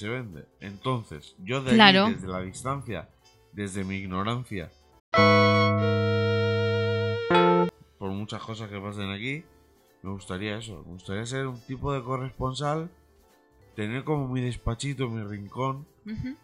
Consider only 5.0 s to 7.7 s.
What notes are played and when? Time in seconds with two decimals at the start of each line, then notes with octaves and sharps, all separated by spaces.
5.14 G#2 B4 E5 C#6
5.80 A#4
7.31 F3 A4